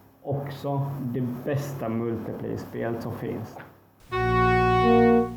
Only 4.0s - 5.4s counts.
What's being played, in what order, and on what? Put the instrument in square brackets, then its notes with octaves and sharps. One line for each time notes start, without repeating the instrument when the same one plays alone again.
[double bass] A#1 [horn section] F#4
[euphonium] A#3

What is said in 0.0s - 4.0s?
Också det bästa multiplayer-spelet som finns.